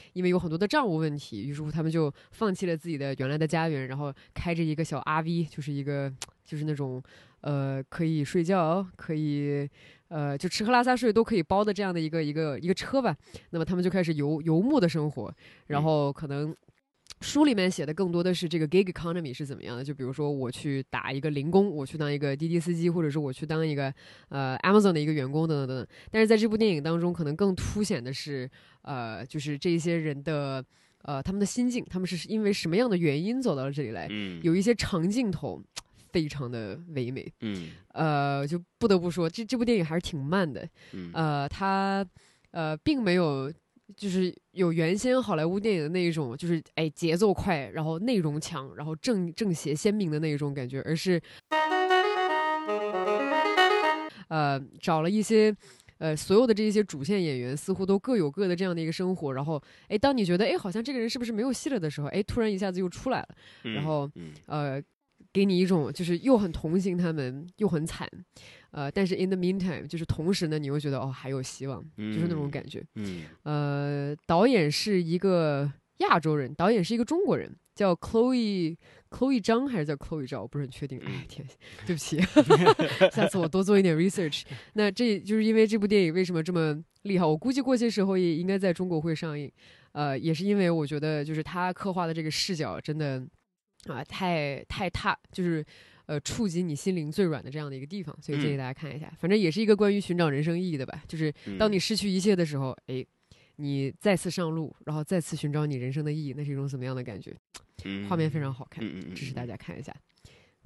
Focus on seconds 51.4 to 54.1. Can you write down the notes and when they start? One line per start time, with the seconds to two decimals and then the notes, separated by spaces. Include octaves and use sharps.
51.52 D#4
51.71 F#4
51.90 F#4
52.03 G#4
52.16 F#4
52.29 D#4
52.68 G#3
52.80 G#3
52.93 F#3
53.06 G#3
53.19 C#4
53.31 D#4
53.45 G#4
53.57 F#4
53.70 G#4
53.83 D#4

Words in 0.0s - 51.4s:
因为有很多的账务问题，于是乎他们就放弃了自己的原来的家园，然后开着一个小 RV，就是一个 就是那种呃可以睡觉，可以呃就吃喝拉撒睡都可以包的这样的一个一个一个车吧。那么他们就开始游游牧的生活，然后可能。书里面写的更多的是这个 gig economy 是怎么样的，就比如说我去打一个零工，我去当一个滴滴司机，或者是我去当一个 呃 Amazon 的一个员工等等等等。但是在这部电影当中，可能更凸显的是呃，就是这些人的呃他们的心境，他们是因为什么样的原因走到了这里来，嗯。有一些长镜头非常的唯美，嗯。呃，就不得不说这这部电影还是挺慢的，嗯。呃，它呃并没有就是有原先好莱坞电影的那一种，就是哎节奏快，然后内容强，然后正正邪鲜明的那一种感觉，而是